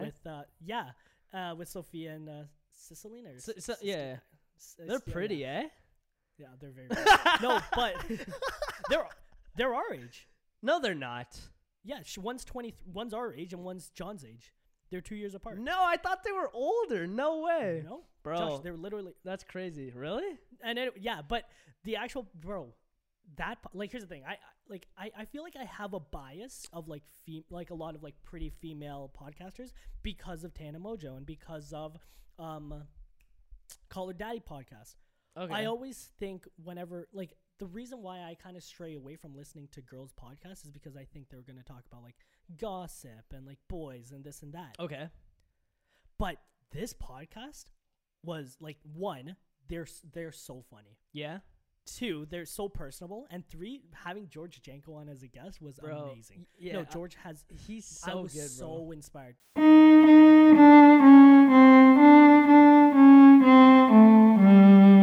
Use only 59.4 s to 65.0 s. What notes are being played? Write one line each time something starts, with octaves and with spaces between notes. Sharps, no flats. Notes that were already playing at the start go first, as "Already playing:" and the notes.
D#4
D#4
D4
C#4
C4
D4
D4
C#4
C4
A3
G3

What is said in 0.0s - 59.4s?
with uh yeah uh with Sophia and uh Sistine or So- so- yeah. They're pretty, yeah. eh? yeah they're very no but they're they're our age No, they're not. yeah she, one's 20 one's our age and one's John's age they're two years apart No, I thought they were older. No way, know bro. Josh, they're literally That's crazy. Really? and it, yeah but the actual bro that like here's the thing I, like I, I feel like I have a bias of like fem- like a lot of like pretty female podcasters because of Tana Mongeau and because of um Call Her Daddy podcast. Okay. I always think whenever like the reason why I kind of stray away from listening to girls podcasts is because I think they're going to talk about like gossip and like boys and this and that. okay. But this podcast was like one, they're they're so funny. Yeah. Two, they're so personable, and three, having George Janko on as a guest was Bro, amazing. yeah, no, I- George has. He's I so was good, so inspired.